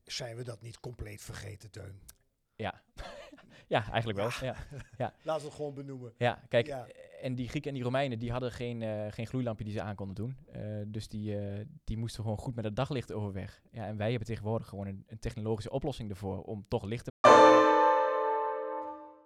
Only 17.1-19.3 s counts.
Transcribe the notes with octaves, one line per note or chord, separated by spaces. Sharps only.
D#4 A4 B4 C5 D5 D6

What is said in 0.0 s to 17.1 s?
Zijn we dat niet compleet vergeten, Teun? Ja. ja, eigenlijk wel. Ja. Laten we het gewoon benoemen. Ja, kijk, Ja. en die Grieken en die Romeinen, die hadden geen, eh, geen gloeilampje die ze aan konden doen. Eh, dus die, eh, die moesten gewoon goed met het daglicht overweg. Ja, en wij hebben tegenwoordig gewoon een, een technologische oplossing ervoor om toch licht te